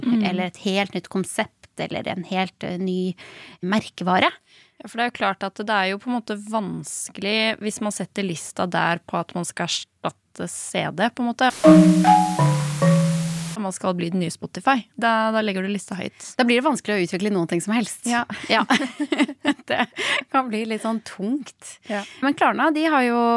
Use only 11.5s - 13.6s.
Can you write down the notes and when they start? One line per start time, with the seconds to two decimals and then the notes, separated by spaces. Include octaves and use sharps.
11.64 F3 F#3 D#4 D#5
12.04 F#5 G#5
12.39 D3
12.82 E3